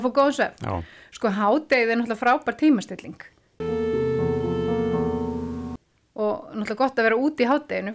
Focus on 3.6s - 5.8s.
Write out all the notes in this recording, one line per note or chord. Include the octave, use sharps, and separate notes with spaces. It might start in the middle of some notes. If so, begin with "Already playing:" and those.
Already playing: E2 A4
A#3
C3
E2
F3 A4
A#3
E2